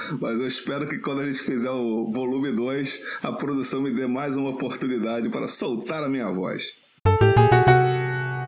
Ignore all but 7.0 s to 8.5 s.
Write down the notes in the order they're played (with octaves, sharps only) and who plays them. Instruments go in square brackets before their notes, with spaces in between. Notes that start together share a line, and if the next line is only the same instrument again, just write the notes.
[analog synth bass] G2 [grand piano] A4
[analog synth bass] A2 [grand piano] G4
[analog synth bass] A#2 [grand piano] G#4
[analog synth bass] B2 [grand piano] F#4
[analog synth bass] C3 [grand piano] F#4